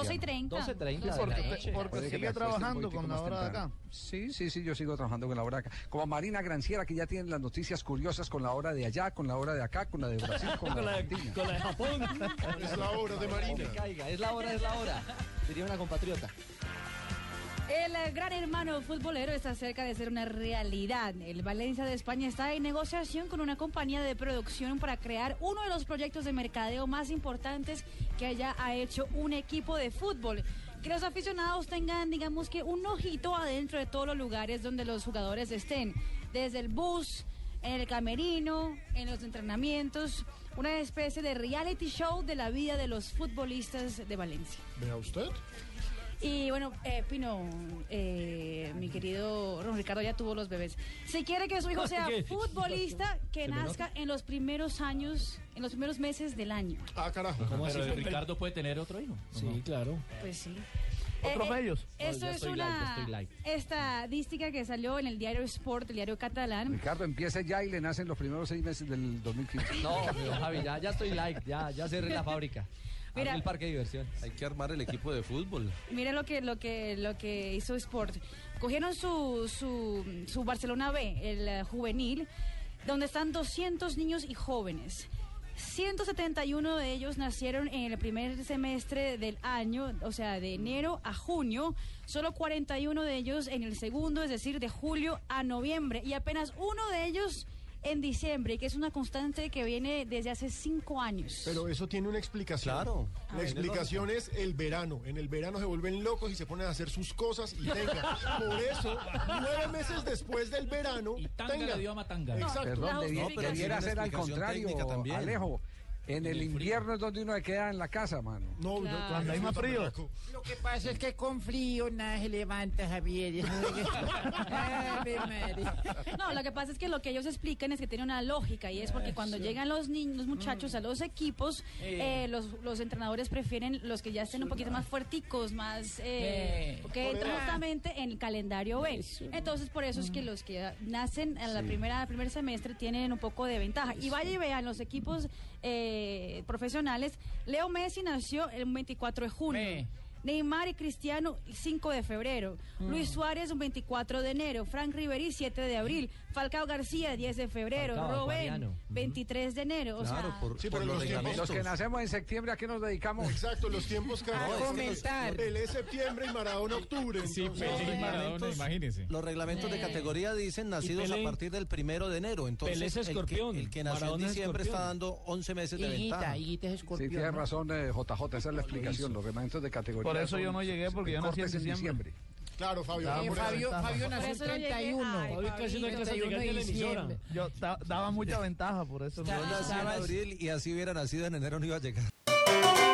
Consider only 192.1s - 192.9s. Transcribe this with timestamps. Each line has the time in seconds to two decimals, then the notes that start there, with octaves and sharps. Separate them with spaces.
192.27 D5
192.46 G3 D#4 E4 G4
192.63 F#4 F#5
192.75 C4 G4 C5 F#5